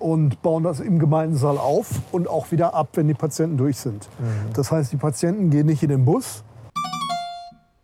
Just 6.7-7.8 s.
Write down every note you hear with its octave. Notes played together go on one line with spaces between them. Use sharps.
D6
F#5
D6
C#6
F5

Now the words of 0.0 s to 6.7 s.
und bauen das im Gemeindesaal auf und auch wieder ab, wenn die Patienten durch sind. Mhm. Das heißt, die Patienten gehen nicht in den Bus,